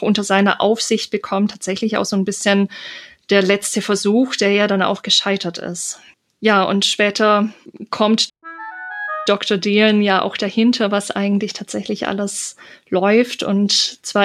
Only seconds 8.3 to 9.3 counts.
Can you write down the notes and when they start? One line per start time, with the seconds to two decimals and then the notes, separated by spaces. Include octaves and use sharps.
8.44 E4
8.58 A5
8.71 F#5
8.90 G#5
9.08 D#5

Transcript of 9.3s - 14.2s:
Dr. Dean ja auch dahinter, was eigentlich tatsächlich alles läuft. Und zwar